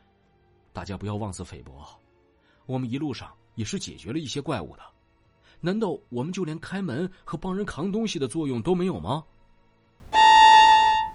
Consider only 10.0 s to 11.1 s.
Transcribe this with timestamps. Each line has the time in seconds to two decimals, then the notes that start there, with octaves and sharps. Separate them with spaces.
10.14 A5 A#5